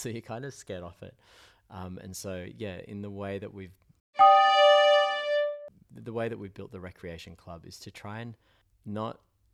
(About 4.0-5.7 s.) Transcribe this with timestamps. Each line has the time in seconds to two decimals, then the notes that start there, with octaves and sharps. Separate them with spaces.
4.19 D5 G5 D#6